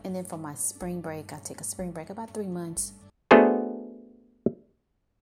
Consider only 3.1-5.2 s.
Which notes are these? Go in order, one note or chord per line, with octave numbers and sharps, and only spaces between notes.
A3 B3 D4 F#4 G#4 C5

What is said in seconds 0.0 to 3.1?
And then for my spring break, I take a spring break about three months